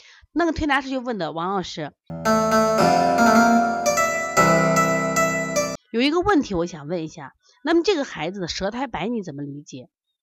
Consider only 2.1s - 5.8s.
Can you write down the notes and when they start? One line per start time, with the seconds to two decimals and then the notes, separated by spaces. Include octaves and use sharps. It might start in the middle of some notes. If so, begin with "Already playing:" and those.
Already playing: E2
2.26 A3
2.52 A3
2.78 F2 D3 G3
3.18 A#3
3.26 A3
3.36 A#3
3.86 D5
3.97 E5
4.37 C2 C3 E3 E5
4.76 E5
5.16 E5
5.56 D5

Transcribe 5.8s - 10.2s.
有一个问题，我想问一下，那么这个孩子的舌苔白你怎么理解？